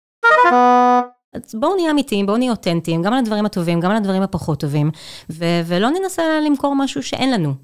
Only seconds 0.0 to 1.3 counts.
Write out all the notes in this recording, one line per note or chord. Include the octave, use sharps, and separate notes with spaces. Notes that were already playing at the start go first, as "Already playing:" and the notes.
A#4
D#5
B4
F4
B3